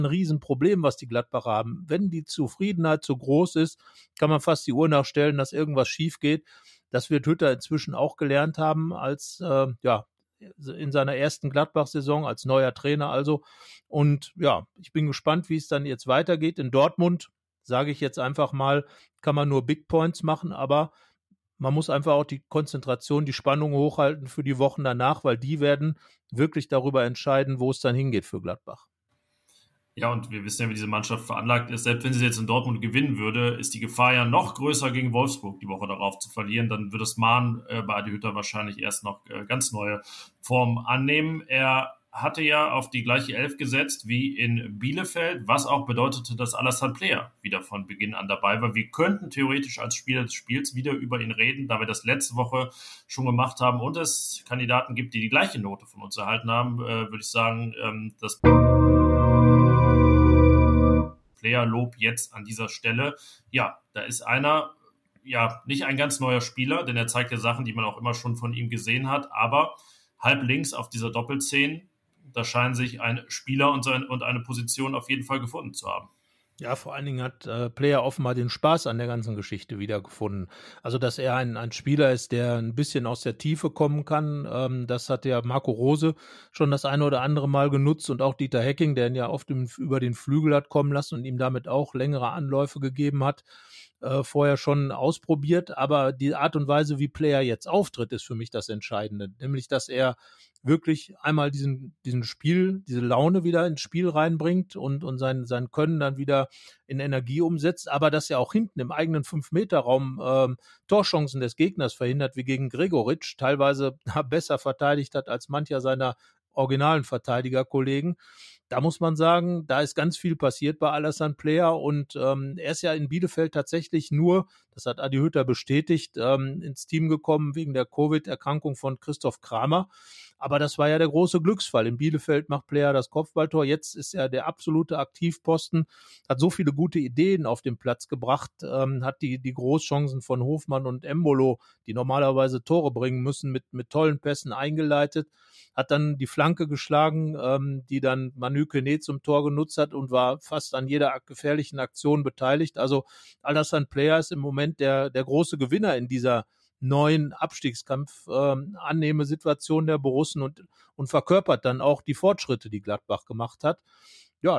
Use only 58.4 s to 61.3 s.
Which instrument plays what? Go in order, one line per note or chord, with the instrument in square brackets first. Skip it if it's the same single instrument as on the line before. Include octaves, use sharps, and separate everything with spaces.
[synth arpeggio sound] D#2 B2 D#4 B4 C5 D6